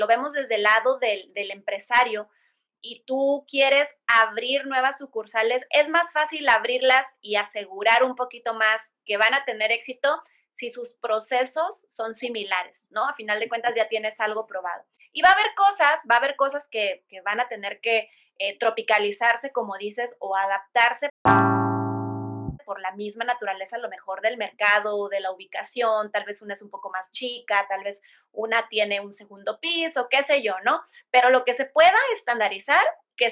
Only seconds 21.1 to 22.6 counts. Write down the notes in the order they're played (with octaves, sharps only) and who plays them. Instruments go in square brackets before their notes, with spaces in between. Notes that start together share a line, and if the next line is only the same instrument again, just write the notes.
[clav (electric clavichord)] A2 C#3 G3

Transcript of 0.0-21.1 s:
lo vemos desde el lado del, del empresario, y tú quieres abrir nuevas sucursales, es más fácil abrirlas y asegurar un poquito más que van a tener éxito si sus procesos son similares, ¿no? A final de cuentas ya tienes algo probado. Y va a haber cosas, va a haber cosas que, van a tener que eh, tropicalizarse, como dices, o adaptarse